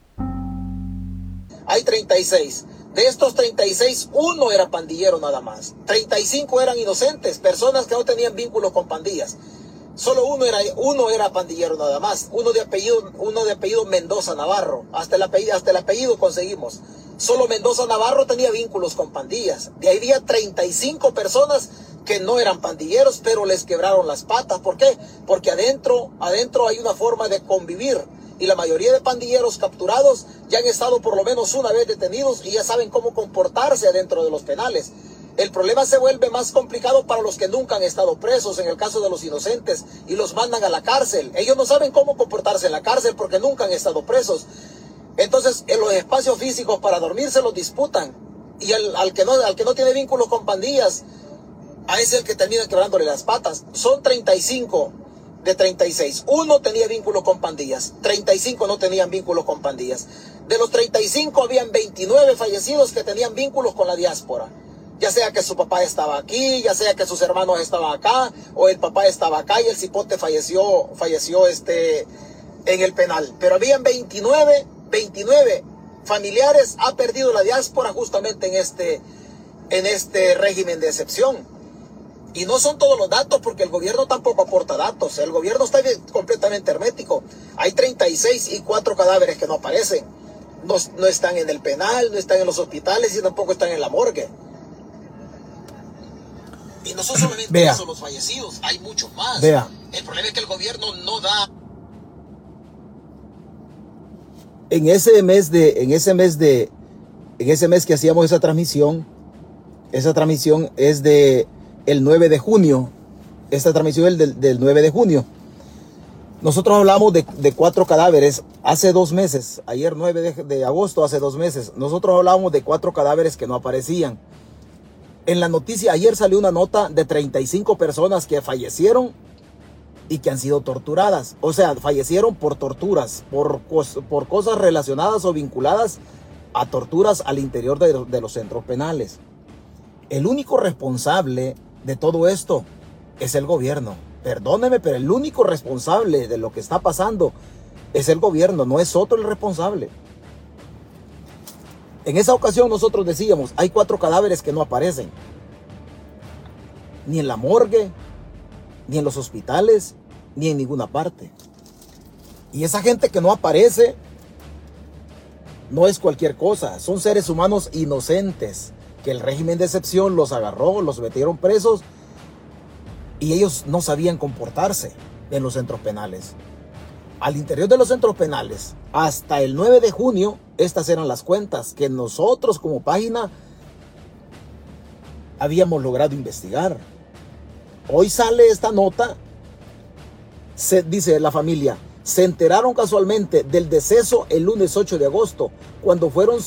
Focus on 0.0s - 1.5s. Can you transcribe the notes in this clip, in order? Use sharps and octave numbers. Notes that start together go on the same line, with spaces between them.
F#1 F#3 C4